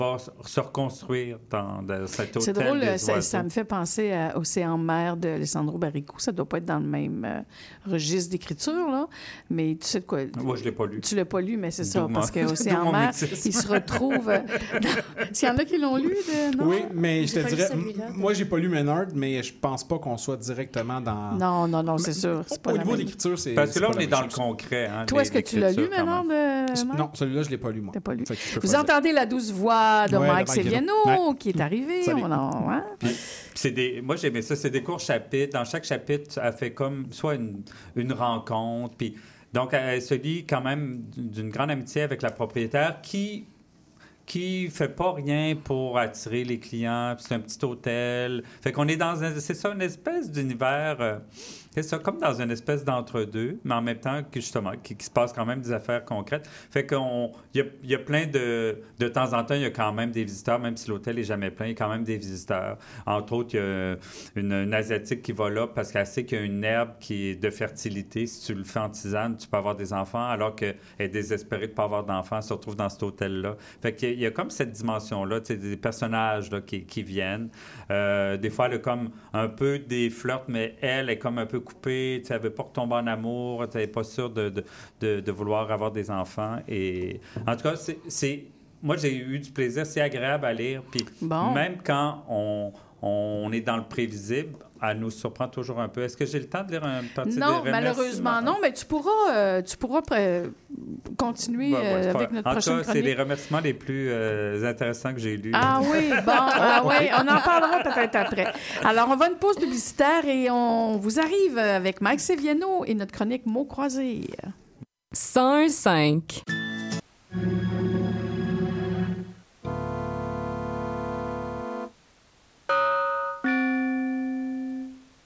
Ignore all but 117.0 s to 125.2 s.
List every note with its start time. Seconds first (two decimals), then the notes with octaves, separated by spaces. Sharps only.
117.28 D#2 A2 F3 F#3 F#4 G#6
119.65 D1 A3 B3 F4
122.69 C#5 A#5 D#6 E6 F#6
123.44 C4 A6 D7